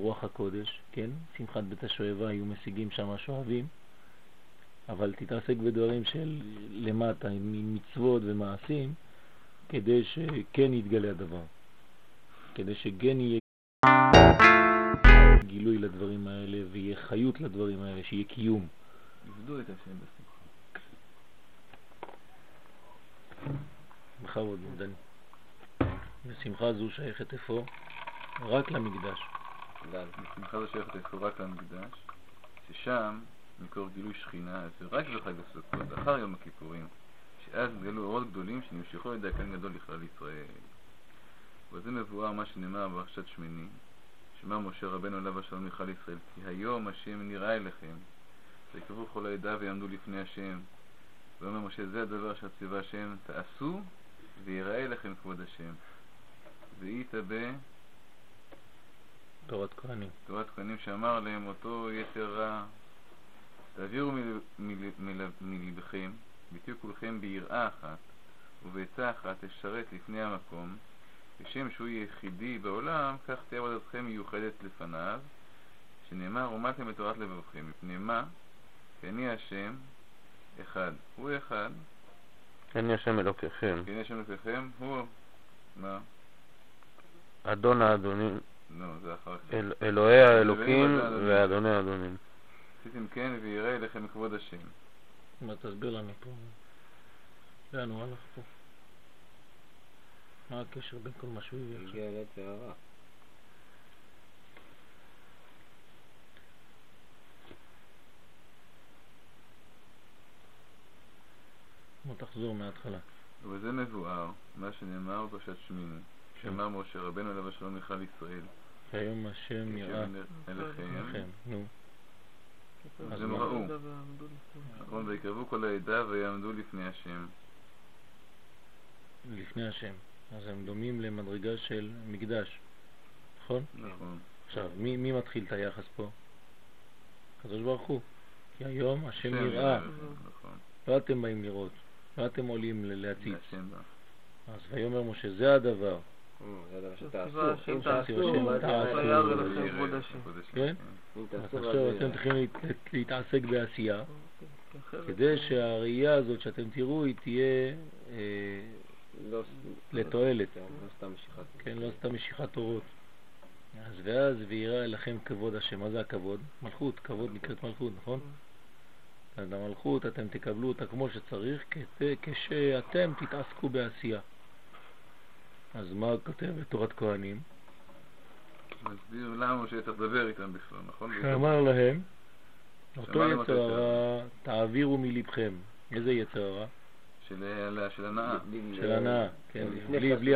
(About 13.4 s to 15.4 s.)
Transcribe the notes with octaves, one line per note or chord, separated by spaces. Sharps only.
C3 D4
A1 E2 A#5
A3 E4 F4
E1 B3 G4 G#4